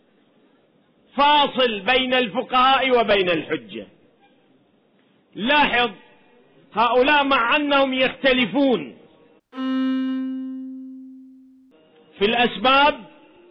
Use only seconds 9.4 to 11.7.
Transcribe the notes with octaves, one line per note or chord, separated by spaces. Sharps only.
C4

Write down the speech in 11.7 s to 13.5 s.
في الأسباب